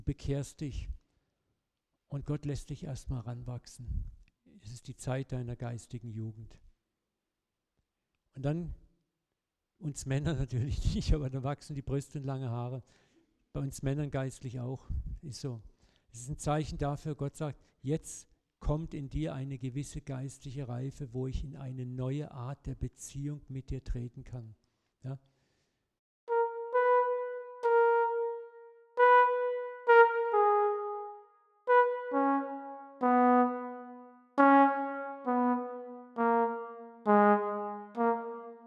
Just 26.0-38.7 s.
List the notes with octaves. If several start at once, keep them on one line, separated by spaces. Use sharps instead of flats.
A#4
B4
A#4
B4
A#4
G#4
B4
C#4
B3
C#4
B3
A#3
G#3
A#3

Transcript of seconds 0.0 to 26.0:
bekehrst dich Und Gott lässt dich erstmal ranwachsen. Es ist die Zeit deiner geistigen Jugend. Und dann, uns Männer natürlich nicht, aber dann wachsen die Brüste und lange Haare. Bei uns Männern geistlich auch. Ist so. Es ist ein Zeichen dafür, Gott sagt, jetzt kommt in dir eine gewisse geistliche Reife, wo ich in eine neue Art der Beziehung mit dir treten kann. Ja?